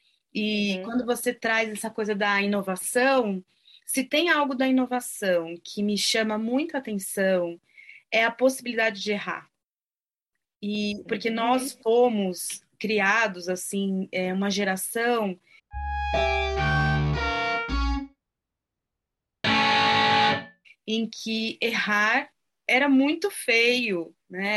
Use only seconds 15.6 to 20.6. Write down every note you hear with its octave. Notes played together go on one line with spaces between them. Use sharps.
C#2 G#5
G4 E5
D2 G5
A#4 B4 F5
A#1 C#4
A3 C#4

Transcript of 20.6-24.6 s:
em que errar era muito feio, né?